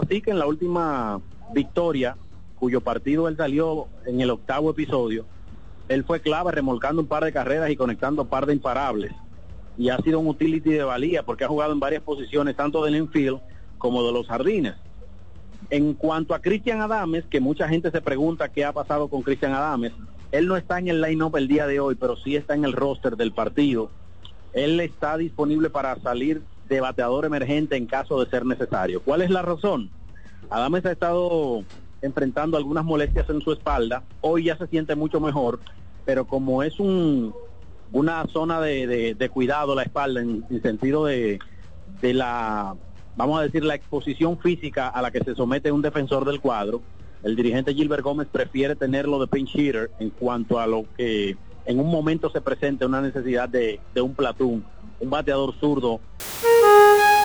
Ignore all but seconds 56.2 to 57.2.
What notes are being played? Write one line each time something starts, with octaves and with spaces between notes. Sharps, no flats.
A#4
G#4
G#5